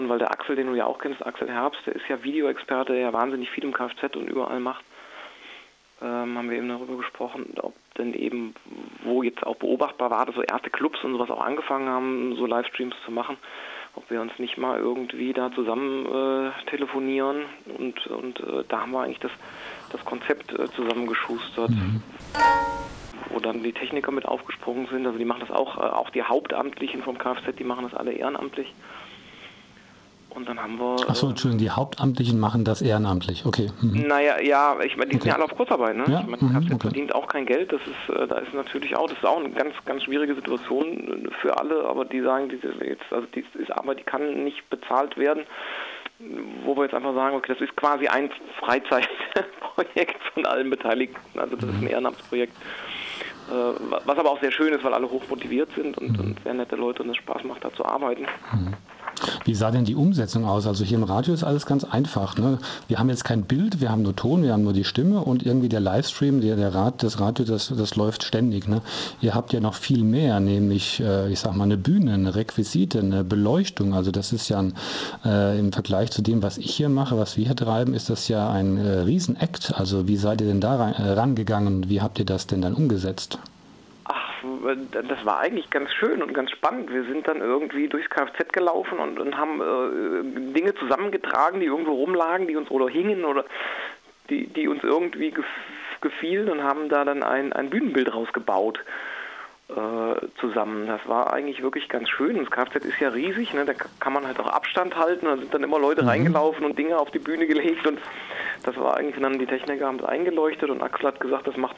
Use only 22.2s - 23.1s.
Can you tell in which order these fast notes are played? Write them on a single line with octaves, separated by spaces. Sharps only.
D4 A#4 C#4